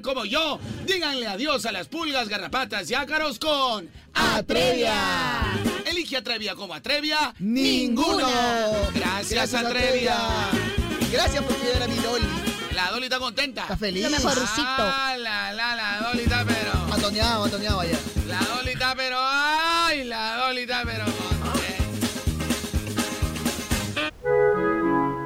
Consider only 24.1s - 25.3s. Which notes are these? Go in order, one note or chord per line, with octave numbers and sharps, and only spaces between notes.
C#3 G#4 B4
F#3 A3 E4 G#4
C#3 C#4 E4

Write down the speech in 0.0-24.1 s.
como yo, díganle adiós a las pulgas, garrapatas y ácaros con Atrevia. Elige Atrevia como Atrevia. Ninguno. Gracias, Atrevia. Gracias por cuidar a mi Dolly. La Dolly está contenta. Está feliz. Lo mejorcito. Ah, la, la, la Dolly está pero. Atoneado, atoneado ayer. La está pero. Ay, la está pero.